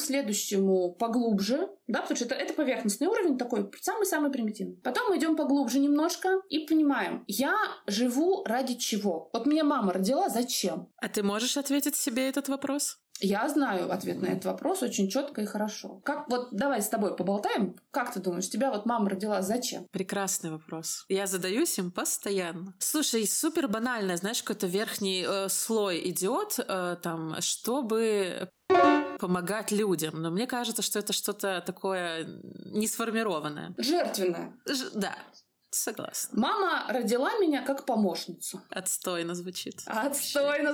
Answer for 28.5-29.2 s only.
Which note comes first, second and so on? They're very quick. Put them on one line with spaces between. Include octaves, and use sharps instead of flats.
F#4 F4 C#5 D4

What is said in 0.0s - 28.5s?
следующему поглубже, да, потому что это, это поверхностный уровень такой, самый-самый примитивный. Потом мы идем поглубже немножко и понимаем, я живу ради чего? Вот меня мама родила, зачем? А ты можешь ответить себе этот вопрос? Я знаю ответ на этот вопрос очень четко и хорошо. Как вот давай с тобой поболтаем. Как ты думаешь, тебя вот мама родила зачем? Прекрасный вопрос. Я задаюсь им постоянно. Слушай, супер банально, знаешь, какой-то верхний э, слой идет э, там, чтобы